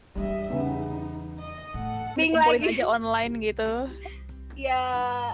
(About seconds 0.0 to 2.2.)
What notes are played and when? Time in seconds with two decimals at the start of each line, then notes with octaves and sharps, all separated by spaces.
0.16 E2 G3 D4 D#5 E5
0.50 C#3 B3 D#4
1.40 D#5
1.74 A2 A4 F#5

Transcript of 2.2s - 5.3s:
dikumpulin lagi. aja online gitu. Ya